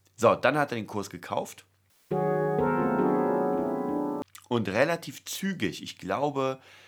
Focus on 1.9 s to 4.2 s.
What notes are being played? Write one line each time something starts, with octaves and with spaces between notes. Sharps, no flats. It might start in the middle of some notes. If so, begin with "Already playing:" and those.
D#3 F#3 F#4 G#4 C#5
B3 A4 A#4 C5
A3 C4 F4
F#3 D4 E4 F#4 G#4
C4 E4
D4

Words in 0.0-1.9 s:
So, dann hat er den Kurs gekauft